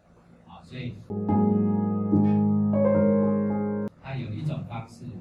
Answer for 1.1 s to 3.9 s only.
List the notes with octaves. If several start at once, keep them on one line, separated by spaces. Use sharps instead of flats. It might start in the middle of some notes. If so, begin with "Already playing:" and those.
Already playing: G#2 F#3 A#3 G#4
G#2 F#3 A#3 G#4
G#2 D#3 G#3
C#5
C5
G#2 D#3 G#3 A#4
G#4
G#4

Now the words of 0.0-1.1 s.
啊，所以